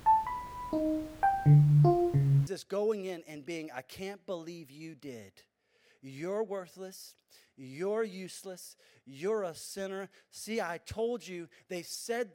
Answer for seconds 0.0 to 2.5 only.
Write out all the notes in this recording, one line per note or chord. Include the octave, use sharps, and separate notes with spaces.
A5
B5
D#4
G5
D3
F4
C#3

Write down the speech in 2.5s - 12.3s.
this going in and being, I can't believe you did. You're worthless. You're useless. You're a sinner. See, I told you, they said